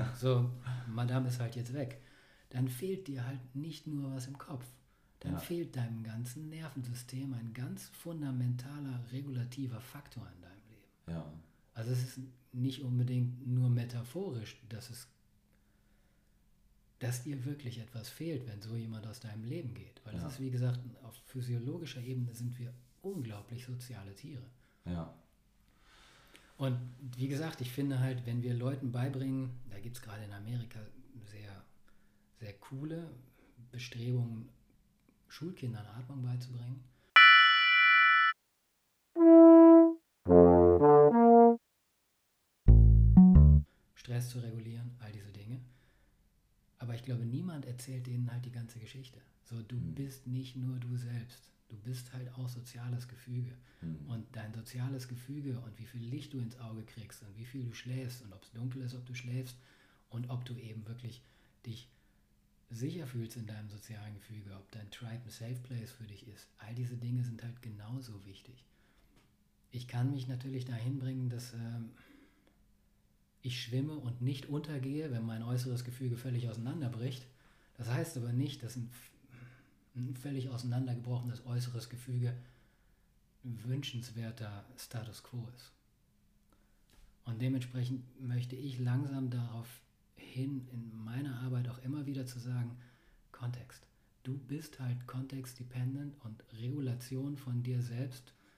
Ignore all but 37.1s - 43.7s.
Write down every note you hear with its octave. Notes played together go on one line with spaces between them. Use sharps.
E6 F#6 A6 B6 D7 F#7
E4
F2
D3
A#3
A1
F#3
D2